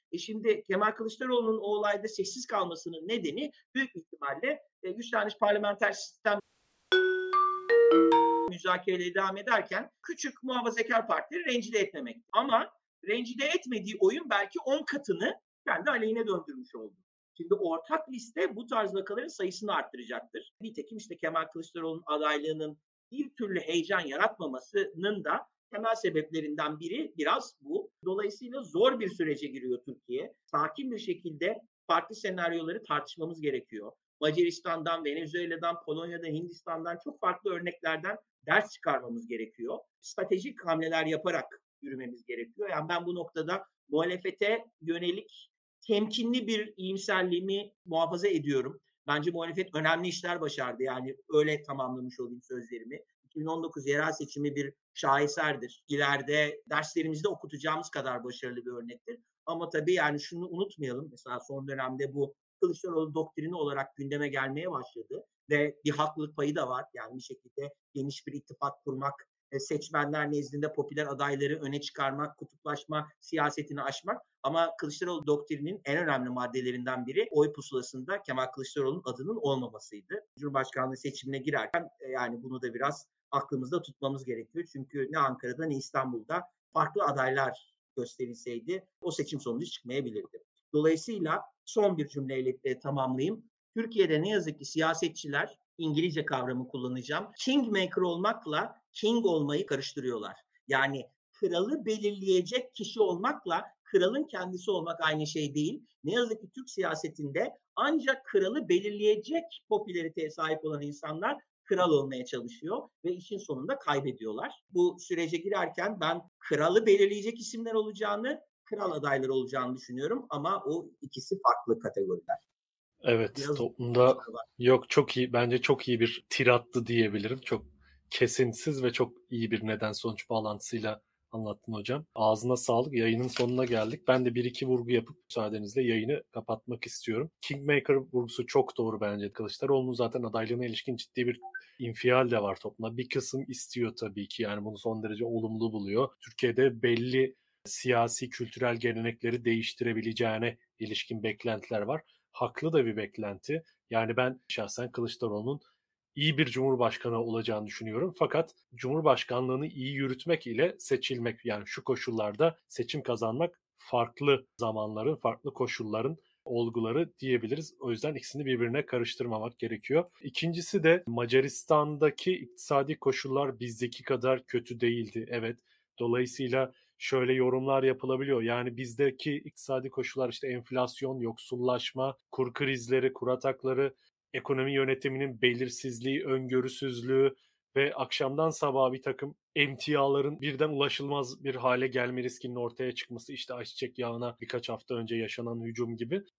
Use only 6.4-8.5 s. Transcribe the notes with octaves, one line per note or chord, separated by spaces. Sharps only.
F#4
D6
A#4
E4
A#5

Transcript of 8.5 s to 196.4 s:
müzakereleri devam ederken küçük muhafazakar partileri rencide etmemek. Ama rencide etmediği oyun belki 10 katını kendi aleyhine döndürmüş oldu. Şimdi ortak liste bu tarz vakaların sayısını arttıracaktır. Nitekim işte Kemal Kılıçdaroğlu'nun adaylığının bir türlü heyecan yaratmamasının da temel sebeplerinden biri biraz bu. Dolayısıyla zor bir sürece giriyor Türkiye. Sakin bir şekilde farklı senaryoları tartışmamız gerekiyor. Macaristan'dan, Venezuela'dan, Polonya'dan, Hindistan'dan çok farklı örneklerden ders çıkarmamız gerekiyor. Stratejik hamleler yaparak yürümemiz gerekiyor. Yani ben bu noktada muhalefete yönelik temkinli bir iyimserliğimi muhafaza ediyorum. Bence muhalefet önemli işler başardı. Yani öyle tamamlamış olayım sözlerimi. 2019 yerel seçimi bir şaheserdir. İleride derslerimizde okutacağımız kadar başarılı bir örnektir. Ama tabii yani şunu unutmayalım. Mesela son dönemde bu Kılıçdaroğlu doktrini olarak gündeme gelmeye başladı. Ve bir haklılık payı da var. Yani bir şekilde geniş bir ittifak kurmak, e, seçmenler nezdinde popüler adayları öne çıkarmak, kutuplaşma siyasetini aşmak. Ama Kılıçdaroğlu doktrinin en önemli maddelerinden biri oy pusulasında Kemal Kılıçdaroğlu'nun adının olmamasıydı. Cumhurbaşkanlığı seçimine girerken e, yani bunu da biraz aklımızda tutmamız gerekiyor. Çünkü ne Ankara'da ne İstanbul'da farklı adaylar gösterilseydi o seçim sonucu çıkmayabilirdi. Dolayısıyla son bir cümleyle e, tamamlayayım. Türkiye'de ne yazık ki siyasetçiler İngilizce kavramı kullanacağım. Kingmaker olmakla king olmayı karıştırıyorlar. Yani kralı belirleyecek kişi olmakla kralın kendisi olmak aynı şey değil. Ne yazık ki Türk siyasetinde ancak kralı belirleyecek popülariteye sahip olan insanlar kral olmaya çalışıyor ve işin sonunda kaybediyorlar. Bu sürece girerken ben kralı belirleyecek isimler olacağını, kral adayları olacağını düşünüyorum ama o ikisi farklı kategoriler. Evet Biraz toplumda yok çok iyi bence çok iyi bir tirattı diyebilirim. Çok kesintisiz ve çok iyi bir neden sonuç bağlantısıyla anlattın hocam. Ağzına sağlık. Yayının sonuna geldik. Ben de bir iki vurgu yapıp müsaadenizle yayını kapatmak istiyorum. Kingmaker vurgusu çok doğru bence. Kılıçdaroğlu'nun zaten adaylığına ilişkin ciddi bir infial de var toplumda. Bir kısım istiyor tabii ki yani bunu son derece olumlu buluyor. Türkiye'de belli siyasi kültürel gelenekleri değiştirebileceğine ilişkin beklentiler var. Haklı da bir beklenti. Yani ben şahsen Kılıçdaroğlu'nun iyi bir cumhurbaşkanı olacağını düşünüyorum. Fakat cumhurbaşkanlığını iyi yürütmek ile seçilmek yani şu koşullarda seçim kazanmak farklı zamanların, farklı koşulların olguları diyebiliriz. O yüzden ikisini birbirine karıştırmamak gerekiyor. İkincisi de Macaristan'daki iktisadi koşullar bizdeki kadar kötü değildi. Evet. Dolayısıyla şöyle yorumlar yapılabiliyor. Yani bizdeki iktisadi koşullar işte enflasyon, yoksullaşma, kur krizleri, kur atakları ekonomi yönetiminin belirsizliği, öngörüsüzlüğü ve akşamdan sabaha bir takım emtiaların birden ulaşılmaz bir hale gelme riskinin ortaya çıkması işte ayçiçek yağına birkaç hafta önce yaşanan hücum gibi.